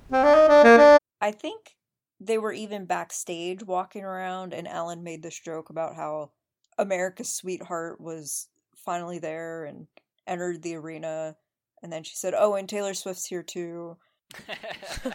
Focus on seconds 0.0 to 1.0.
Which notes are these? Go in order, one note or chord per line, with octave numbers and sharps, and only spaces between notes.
C4
D4
D#4
D4
A#3
D4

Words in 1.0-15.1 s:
I think they were even backstage walking around, and Ellen made this joke about how America's Sweetheart was finally there and entered the arena. And then she said, Oh, and Taylor Swift's here too.